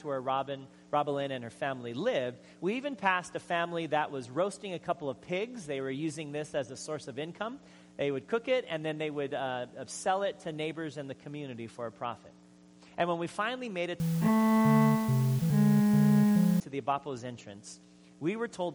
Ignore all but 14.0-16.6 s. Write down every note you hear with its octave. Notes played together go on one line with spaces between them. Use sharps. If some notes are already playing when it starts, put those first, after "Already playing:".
Already playing: E3
A3
D3
C3
E3
D3 G#3
D3
F3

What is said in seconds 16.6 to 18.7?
to the Abapo's entrance, we were told